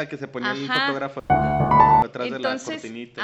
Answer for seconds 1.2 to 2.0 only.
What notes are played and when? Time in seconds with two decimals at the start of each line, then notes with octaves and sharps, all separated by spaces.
1.30 D2 F#5
1.60 D2
1.71 B5
1.80 A5